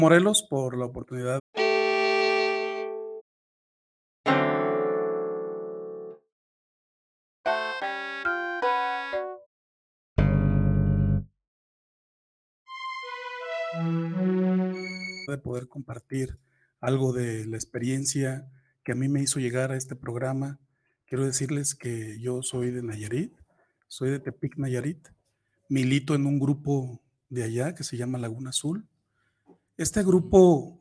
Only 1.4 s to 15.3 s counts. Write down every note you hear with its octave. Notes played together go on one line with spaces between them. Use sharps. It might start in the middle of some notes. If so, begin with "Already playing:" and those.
A3 G4
D3 E3 F#3 A3 C4 C#4
A3 F#4 C5 E5 F#5
G3 C#4
F4 G5 F6
C#4 B4 F#5
F#4 D5
G1 C#3
C6
B4
E5
E3
F#3
C#7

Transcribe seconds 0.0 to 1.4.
Morelos por la oportunidad